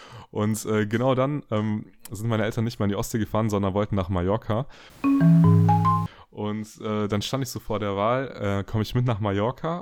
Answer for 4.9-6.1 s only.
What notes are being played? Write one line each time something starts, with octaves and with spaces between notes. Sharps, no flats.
C#4
E3
G#2
G#5
C6